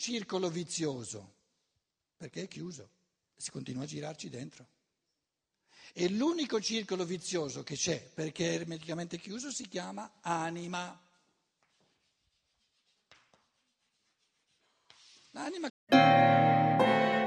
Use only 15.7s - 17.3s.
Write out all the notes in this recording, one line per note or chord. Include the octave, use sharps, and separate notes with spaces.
A#2 D#3 C4 C#5 F5 G5
A3 F#4 C5